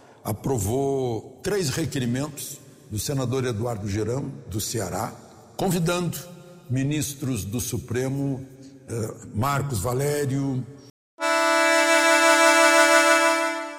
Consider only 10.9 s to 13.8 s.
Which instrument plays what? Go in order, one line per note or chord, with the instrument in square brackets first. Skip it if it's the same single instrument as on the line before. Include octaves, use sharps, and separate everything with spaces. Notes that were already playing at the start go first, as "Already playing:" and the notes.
[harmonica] D4 E4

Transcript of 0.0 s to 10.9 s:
aprovou três requerimentos do senador Eduardo Gerão, do Ceará, convidando ministros do Supremo, eh, Marcos Valério,